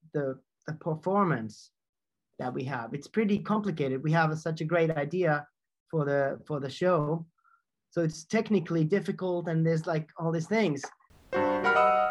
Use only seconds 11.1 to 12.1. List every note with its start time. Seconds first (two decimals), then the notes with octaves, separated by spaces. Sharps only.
11.33 G2 F#4 C5
11.63 G3 A#4 F#5 B5 F6
11.75 D#5 F#5 D#6 E6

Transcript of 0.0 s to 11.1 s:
the the performance that we have. It's pretty complicated. We have a, such a great idea for the for the show, so it's technically difficult, and there's like all these things.